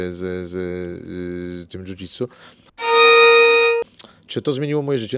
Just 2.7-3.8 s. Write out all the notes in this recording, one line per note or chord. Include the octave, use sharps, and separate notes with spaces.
A#4 D#6